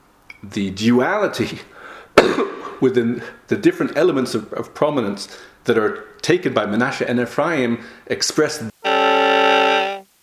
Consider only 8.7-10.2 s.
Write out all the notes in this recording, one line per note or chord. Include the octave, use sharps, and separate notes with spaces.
G3 C#4 A4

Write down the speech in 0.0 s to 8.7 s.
the duality within the different elements of, of prominence that are taken by Menashe and Ephraim, expressed